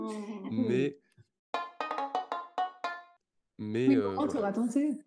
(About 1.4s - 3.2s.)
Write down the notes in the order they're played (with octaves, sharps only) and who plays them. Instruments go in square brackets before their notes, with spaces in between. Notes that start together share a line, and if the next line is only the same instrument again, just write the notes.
[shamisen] F4
D#4
D#4
C#4
F#4
F4
F#4
F4